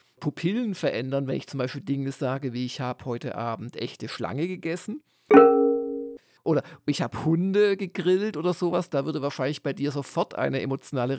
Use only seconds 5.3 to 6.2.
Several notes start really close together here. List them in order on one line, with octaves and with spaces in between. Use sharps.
G#4 C#4 A#4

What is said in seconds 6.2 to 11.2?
oder ich habe Hunde gegrillt oder sowas, da würde wahrscheinlich bei dir sofort eine emotionale